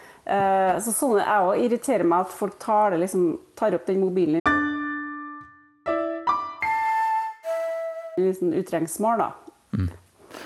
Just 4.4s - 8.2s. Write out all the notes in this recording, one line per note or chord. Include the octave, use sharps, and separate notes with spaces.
D4 D6 F#6 A6
E4 D5 E5
B5 D6
A5 C7
E5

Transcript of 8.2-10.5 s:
i liten utrengsmål. Mm.